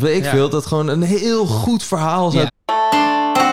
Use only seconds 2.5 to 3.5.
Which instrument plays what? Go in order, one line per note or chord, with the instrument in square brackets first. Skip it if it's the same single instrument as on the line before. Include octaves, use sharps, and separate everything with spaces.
[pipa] A3
[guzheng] D4 C6
C4 F#4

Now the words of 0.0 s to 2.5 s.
Weet ik Ja. veel, dat gewoon een heel goed verhaal zou Ja.